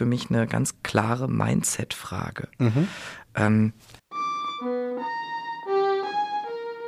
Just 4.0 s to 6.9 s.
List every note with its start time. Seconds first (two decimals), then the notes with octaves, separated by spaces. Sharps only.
4.13 D6
4.60 B3
5.00 A#5
5.66 G4
6.06 G#5
6.47 A#4